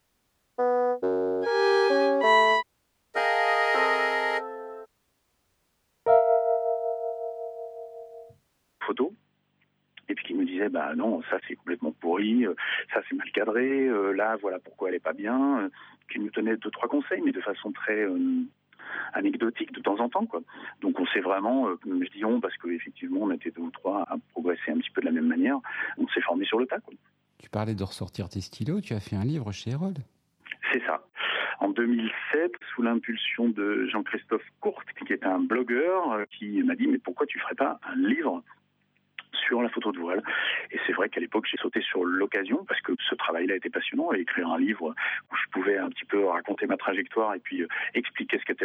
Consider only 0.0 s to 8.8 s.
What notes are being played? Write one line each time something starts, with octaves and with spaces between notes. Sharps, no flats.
B3
F#2
G4 A#4 G#5
C#4
A3 B5
G#4 A#4 D#5 F5 G5 A5
C4 A4 E5
A#4 E5 F5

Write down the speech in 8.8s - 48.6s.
photos et puis qui me disait bah non ça c'est complètement pourri, euh, ça c'est mal cadré, euh, là voilà pourquoi elle est pas bien, euh, qui nous donnait deux trois conseils mais de façon très anecdotique de temps en temps quoi. Donc on s'est vraiment, je dis on parce qu'effectivement on était deux ou trois à progresser un petit peu de la même manière, on s'est formé sur le tas quoi. Tu parlais de ressortir tes stylos, tu as fait un livre chez Herold. C'est ça. En 2007, sous l'impulsion de Jean-Christophe Courte, qui est un blogueur, qui m'a dit mais pourquoi tu ferais pas un livre? Sur la photo de voile. Et c'est vrai qu'à l'époque, j'ai sauté sur l'occasion parce que ce travail-là était passionnant et écrire un livre où je pouvais un petit peu raconter ma trajectoire et puis euh, expliquer ce qu'était